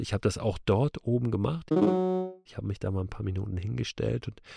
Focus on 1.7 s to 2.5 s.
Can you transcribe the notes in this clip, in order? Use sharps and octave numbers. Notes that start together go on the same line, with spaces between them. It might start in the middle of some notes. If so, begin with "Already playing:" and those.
D#3
F#3
G#2
F#3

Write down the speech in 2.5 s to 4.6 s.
Ich habe mich da mal ein paar Minuten hingestellt und